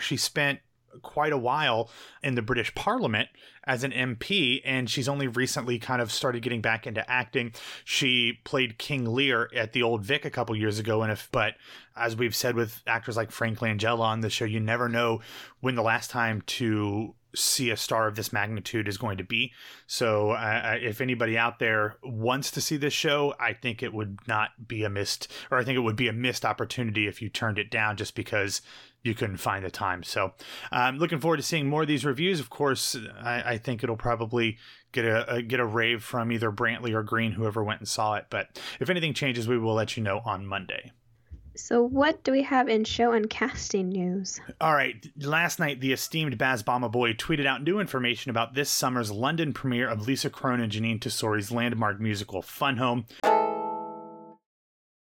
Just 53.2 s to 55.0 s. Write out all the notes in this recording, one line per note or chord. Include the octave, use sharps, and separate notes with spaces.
E3 G#3 A3 A4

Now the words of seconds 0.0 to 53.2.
She spent quite a while in the British Parliament as an MP, and she's only recently kind of started getting back into acting. She played King Lear at the Old Vic a couple years ago, and if but as we've said with actors like Frank Langella on the show, you never know when the last time to see a star of this magnitude is going to be. So, uh, if anybody out there wants to see this show, I think it would not be a missed, or I think it would be a missed opportunity if you turned it down just because you couldn't find the time. So, I'm um, looking forward to seeing more of these reviews. Of course, I, I think it'll probably get a, a, get a rave from either Brantley or Green, whoever went and saw it. But if anything changes, we will let you know on Monday. So, what do we have in show and casting news? All right. Last night, the esteemed Baz Bamigboye tweeted out new information about this summer's London premiere of Lisa Kron and Jeanine Tesori's landmark musical Fun Home.